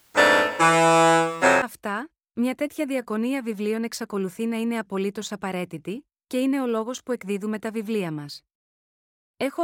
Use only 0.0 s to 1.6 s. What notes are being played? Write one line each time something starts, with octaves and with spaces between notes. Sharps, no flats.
F2 G#2 A3 B3 D4
E3
F2 C3 F#3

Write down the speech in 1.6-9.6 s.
αυτά, μια τέτοια διακονία βιβλίων εξακολουθεί να είναι απολύτως απαραίτητη, και είναι ο λόγος που εκδίδουμε τα βιβλία μας. Έχω